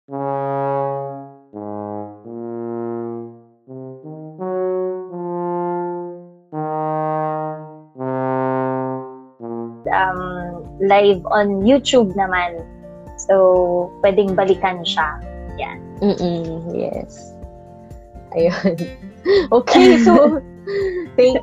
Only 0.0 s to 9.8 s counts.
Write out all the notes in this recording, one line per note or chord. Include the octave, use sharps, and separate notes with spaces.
C#3
G#2
A#2
C3
D#3
F#3
F3
D#3
C3
A#2